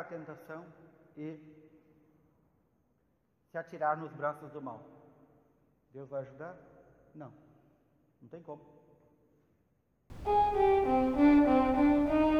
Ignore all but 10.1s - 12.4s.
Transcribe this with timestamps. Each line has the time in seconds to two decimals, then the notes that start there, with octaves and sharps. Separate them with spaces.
10.26 G#4
10.56 G4
10.87 C4
11.16 D4
11.48 C4
11.77 D4
12.08 D#4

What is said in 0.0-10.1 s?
tentação e se atirar nos braços do mal. Deus vai ajudar? Não, não tem como.